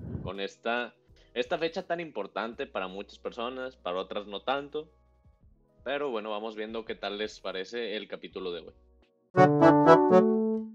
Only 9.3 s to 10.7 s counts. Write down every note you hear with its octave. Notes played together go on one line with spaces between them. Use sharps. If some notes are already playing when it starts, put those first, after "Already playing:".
D3 F#3 F#4
E3 D4 E4
E3 E4 F#4
F#3 A3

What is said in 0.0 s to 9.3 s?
con esta, esta fecha tan importante para muchas personas, para otras no tanto. Pero bueno, vamos viendo qué tal les parece el capítulo de hoy.